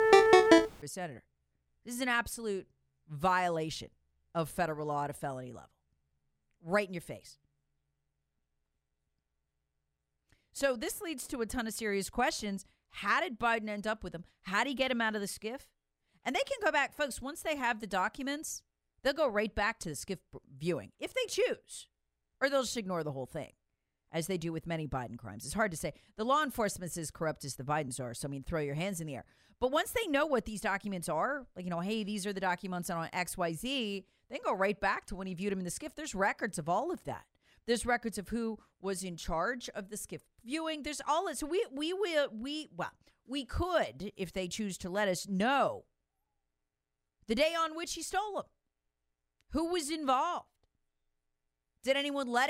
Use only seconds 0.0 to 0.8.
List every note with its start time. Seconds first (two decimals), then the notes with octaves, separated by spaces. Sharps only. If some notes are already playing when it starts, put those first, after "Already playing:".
Already playing: A4
0.13 G4
0.33 F#4
0.51 E4